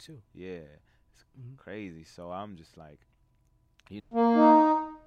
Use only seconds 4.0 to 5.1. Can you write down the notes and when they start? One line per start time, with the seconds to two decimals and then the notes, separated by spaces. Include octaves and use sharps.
4.14 A#3
4.35 D#4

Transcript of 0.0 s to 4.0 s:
too. Yeah, it's Mhm. crazy. So I'm just like, you